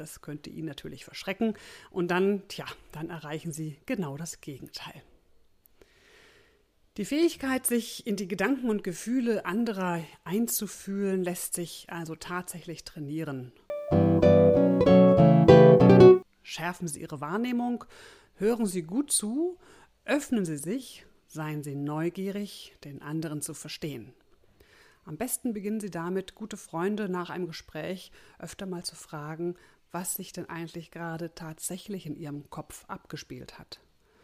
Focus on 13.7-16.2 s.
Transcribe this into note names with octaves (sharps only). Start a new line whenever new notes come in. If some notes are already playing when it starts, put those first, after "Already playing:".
Already playing: D5
G2 E3 G3 B3
G2 E3 G3 B3 B4 D5
B2 F#3 C#4
B4
B2 F#3 C#4 A4 C#5
C#3 E3 A3
C#3 E3 A3 G4 B4
B2 F#3 C#4 A4
G4
F#4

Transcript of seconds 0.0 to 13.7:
Das könnte ihn natürlich verschrecken und dann, tja, dann erreichen Sie genau das Gegenteil. Die Fähigkeit, sich in die Gedanken und Gefühle anderer einzufühlen, lässt sich also tatsächlich trainieren.